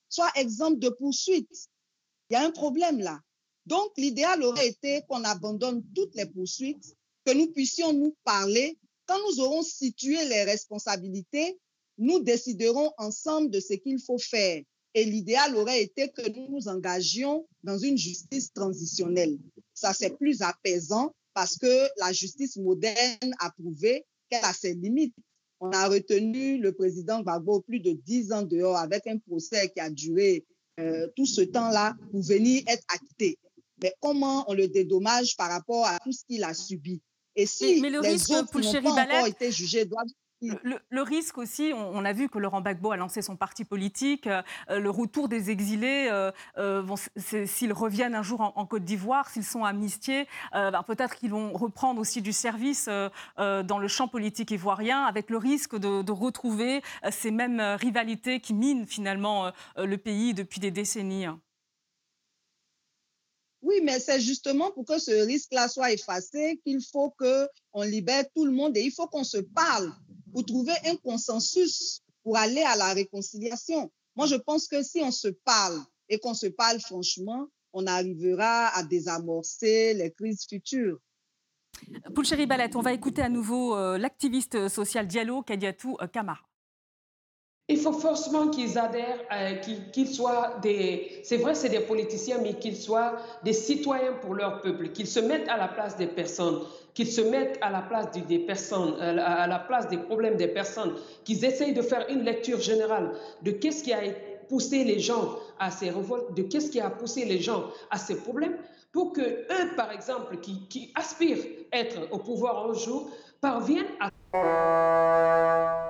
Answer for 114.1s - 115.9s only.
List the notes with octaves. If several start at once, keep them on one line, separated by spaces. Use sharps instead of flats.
F#3
E3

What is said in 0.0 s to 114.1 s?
soient exempts de poursuites. Il y a un problème là. Donc, l'idéal aurait été qu'on abandonne toutes les poursuites, que nous puissions nous parler. Quand nous aurons situé les responsabilités, nous déciderons ensemble de ce qu'il faut faire. Et l'idéal aurait été que nous nous engagions dans une justice transitionnelle. Ça, c'est plus apaisant parce que la justice moderne a prouvé qu'elle a ses limites. On a retenu le président Gbagbo plus de dix ans dehors avec un procès qui a duré euh, tout ce temps-là pour venir être acté mais comment on le dédommage par rapport à tout ce qu'il a subi? Et si mais, le les risque autres qui n'ont pas encore été jugés doivent le, risque aussi, on, a vu que Laurent Gbagbo a lancé son parti politique, euh, le retour des exilés, euh, euh, s'ils reviennent un jour en, Côte d'Ivoire, s'ils sont amnistiés, ben, peut-être qu'ils vont reprendre aussi du service dans le champ politique ivoirien, avec le risque de, de retrouver ces mêmes rivalités qui minent finalement le pays depuis des décennies. Oui, mais c'est justement pour que ce risque-là soit effacé qu'il faut qu'on libère tout le monde et il faut qu'on se parle pour trouver un consensus pour aller à la réconciliation. Moi, je pense que si on se parle et qu'on se parle franchement, on arrivera à désamorcer les crises futures. Poulchéri Balette, on va écouter à nouveau euh, l'activiste social Diallo Kadiatou euh, Kamara. Il faut forcément qu'ils adhèrent, euh, qu'ils soient des... C'est vrai, c'est des politiciens, mais qu'ils soient des citoyens pour leur peuple, qu'ils se mettent à la place des personnes, qu'ils se mettent à la place des personnes, euh, à la place des problèmes des personnes, qu'ils essayent de faire une lecture générale de qu'est-ce qui a poussé les gens à ces révoltes, de qu'est-ce qui a poussé les gens à ces problèmes, pour que eux, par exemple, qui, qui aspirent être au pouvoir un jour, parviennent à